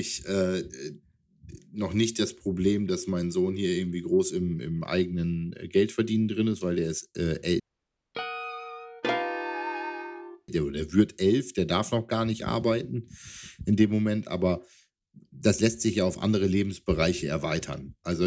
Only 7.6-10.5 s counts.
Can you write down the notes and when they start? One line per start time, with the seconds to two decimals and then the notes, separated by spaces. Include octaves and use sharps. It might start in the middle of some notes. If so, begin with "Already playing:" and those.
8.16 A#4 F#5 D#6
9.05 D#4 F4 G4 B4 F5 A5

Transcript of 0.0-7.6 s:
ich äh, noch nicht das Problem, dass mein Sohn hier irgendwie groß im, im eigenen Geldverdienen drin ist, weil der ist, äh,